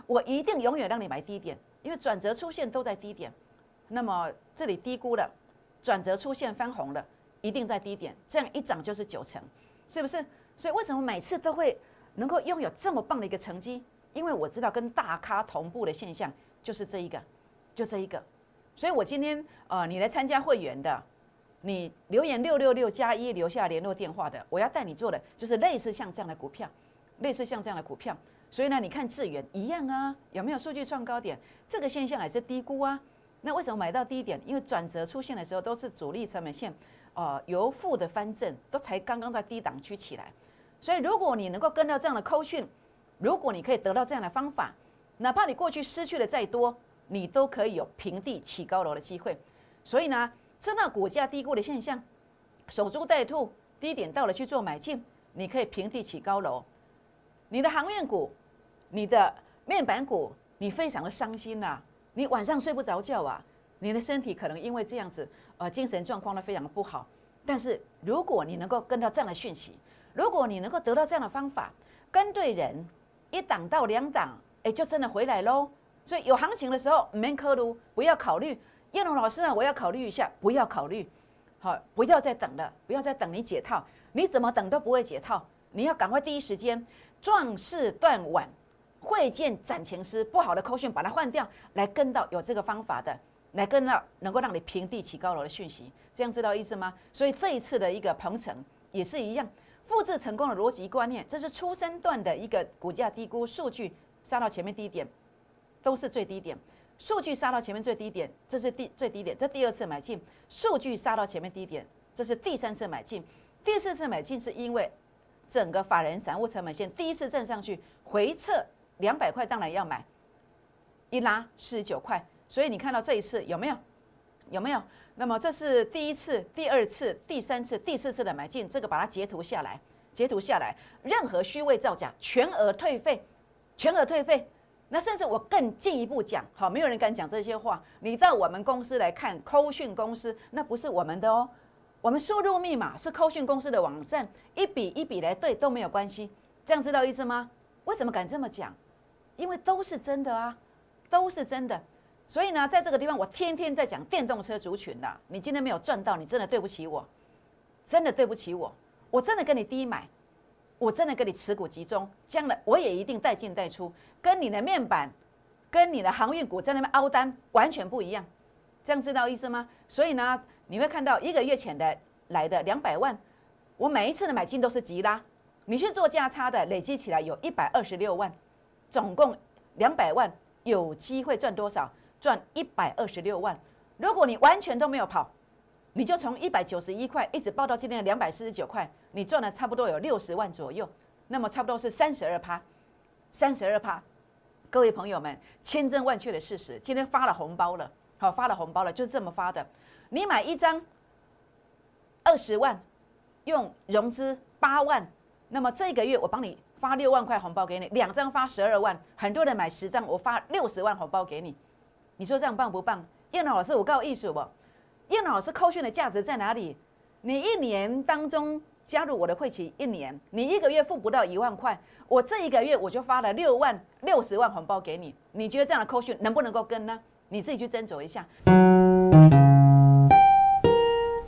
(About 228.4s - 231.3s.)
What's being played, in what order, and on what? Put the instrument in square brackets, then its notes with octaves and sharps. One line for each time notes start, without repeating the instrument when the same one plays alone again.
[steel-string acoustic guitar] F#3
D#3
C#3
G5
A#4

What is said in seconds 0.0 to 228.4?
我一定永远让你买低点，因为转折出现都在低点。那么这里低估了。转折出现翻红了，一定在低点，这样一涨就是九成，是不是？所以为什么每次都会能够拥有这么棒的一个成绩？因为我知道跟大咖同步的现象就是这一个，就这一个。所以我今天呃，你来参加会员的，你留言六六六加一留下联络电话的，我要带你做的就是类似像这样的股票，类似像这样的股票。所以呢，你看智源一样啊，有没有数据创高点？这个现象还是低估啊。那为什么买到低点？因为转折出现的时候都是主力成本线，呃，由负的翻正，都才刚刚在低档区起来。所以如果你能够跟到这样的扣讯，如果你可以得到这样的方法，哪怕你过去失去的再多，你都可以有平地起高楼的机会。所以呢，知道股价低估的现象，守株待兔，低点到了去做买进，你可以平地起高楼。你的航运股，你的面板股，你非常的伤心呐。你晚上睡不着觉啊？你的身体可能因为这样子，呃，精神状况呢非常的不好。但是如果你能够跟到这样的讯息，如果你能够得到这样的方法，跟对人，一档到两档，哎，就真的回来喽。所以有行情的时候，没科路不要考虑。叶龙老师啊，我要考虑一下，不要考虑，好，不要再等了，不要再等你解套，你怎么等都不会解套，你要赶快第一时间壮士断腕。会见斩情师，不好的扣讯把它换掉，来跟到有这个方法的，来跟到能够让你平地起高楼的讯息，这样知道意思吗？所以这一次的一个鹏程也是一样，复制成功的逻辑观念，这是初升段的一个股价低估数据杀到前面低点，都是最低点，数据杀到前面最低点，这是第最低点，这第二次买进，数据杀到前面低点，这是第三次买进，第四次买进是因为整个法人散户成本线第一次站上去回撤。两百块当然要买，一拉四十九块，所以你看到这一次有没有？有没有？那么这是第一次、第二次、第三次、第四次的买进，这个把它截图下来，截图下来，任何虚伪造假，全额退费，全额退费。那甚至我更进一步讲，好，没有人敢讲这些话。你到我们公司来看，扣讯公司那不是我们的哦，我们输入密码是扣讯公司的网站，一笔一笔来对都没有关系，这样知道意思吗？为什么敢这么讲？因为都是真的啊，都是真的，所以呢，在这个地方我天天在讲电动车族群的，你今天没有赚到，你真的对不起我，真的对不起我，我真的跟你低买，我真的跟你持股集中，将来我也一定带进带出，跟你的面板、跟你的航运股在那边凹单完全不一样，这样知道意思吗？所以呢，你会看到一个月前的来的两百万，我每一次的买进都是急拉，你去做价差的，累积起来有一百二十六万，总共两百万，有机会赚多少？赚一百二十六万。如果你完全都没有跑，你就从一百九十一块一直报到今天的两百四十九块，你赚了差不多有六十万左右，那么差不多是三十二趴，三十二趴。各位朋友们，千真万确的事实，今天发了红包了，好发了红包了，就是这么发的。你买一张二十万，用融资八万，那么这个月我帮你发六万块红包给你，两张发十二万，很多人买十张，我发六十万红包给你，你说这样棒不棒？叶老师，我告诉艺术不？叶老师扣讯的价值在哪里？你一年当中加入我的会期一年，你一个月付不到一万块，我这一个月我就发了六万六十万红包给你。你觉得这样的扣讯能不能够跟呢？你自己去斟酌一下。